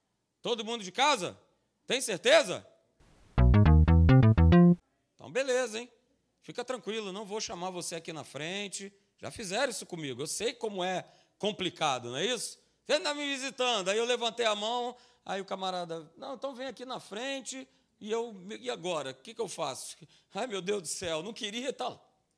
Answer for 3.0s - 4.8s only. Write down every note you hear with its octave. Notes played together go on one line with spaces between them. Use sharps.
B1
G#2
D#2
E2
C3
A2
E2
F3